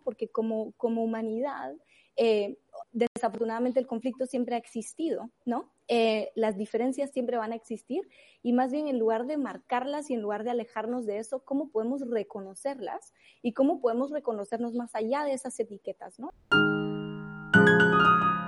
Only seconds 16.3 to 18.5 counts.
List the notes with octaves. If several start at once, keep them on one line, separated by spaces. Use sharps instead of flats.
D#3 G#3 F6
C#3 F3 G#3 F#6
G#6
F#6
D#6
F6
D#6
D#6